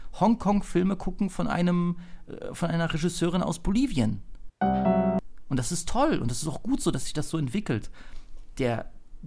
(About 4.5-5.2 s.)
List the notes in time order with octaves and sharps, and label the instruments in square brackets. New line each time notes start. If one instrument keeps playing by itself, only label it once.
[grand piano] C2 F#5
F#3 E5